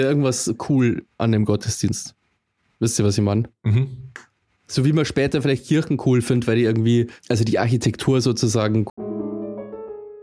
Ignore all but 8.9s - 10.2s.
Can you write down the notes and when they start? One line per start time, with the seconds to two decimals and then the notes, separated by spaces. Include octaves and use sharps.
8.97 A2 G#3 F#4
9.09 E4
9.19 D4
9.31 E4
9.42 D5
9.58 C#5
9.72 A4
9.87 G#4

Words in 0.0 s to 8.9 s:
irgendwas cool an dem Gottesdienst. Wisst ihr, was ich meine? Mhm. So wie man später vielleicht Kirchen cool findet, weil die irgendwie, also die Architektur sozusagen